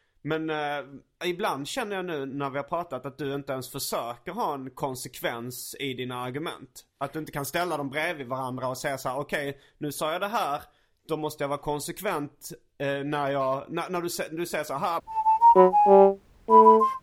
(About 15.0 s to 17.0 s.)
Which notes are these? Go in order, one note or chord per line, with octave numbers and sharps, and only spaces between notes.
A5
A5
A#5
F#3 B5
G#5
G3
A3 B5
B5
C6